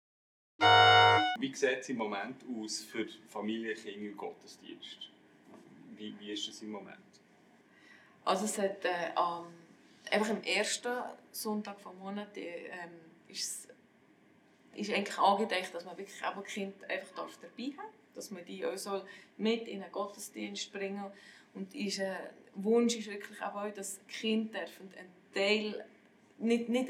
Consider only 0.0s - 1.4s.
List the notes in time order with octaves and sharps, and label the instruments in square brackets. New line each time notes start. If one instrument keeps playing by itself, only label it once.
[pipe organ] G#2 A#4 F5 [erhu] F#5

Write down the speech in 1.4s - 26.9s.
wie sieht es im Moment aus für Familie, Kinder und Gottesdienst? Wie, wie ist das im Moment? Also es hat äh, am einfach am ersten Sonntag vom Monat ähm, ist, ist eigentlich angedacht, dass man wirklich auch Kind einfach darf dabei haben dass man die auch soll mit in einen Gottesdienst bringen. Und unser Wunsch ist wirklich auch, dass Kinder ein Teil, nicht, nicht